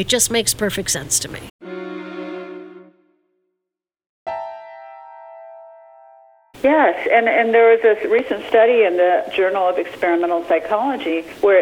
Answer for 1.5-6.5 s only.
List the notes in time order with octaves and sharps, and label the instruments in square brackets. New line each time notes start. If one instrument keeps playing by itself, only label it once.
[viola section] F#3 D#4 F4 F#4
[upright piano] E5 G5 A5 A#5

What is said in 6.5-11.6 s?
Yes, and, and there was a recent study in the Journal of Experimental Psychology where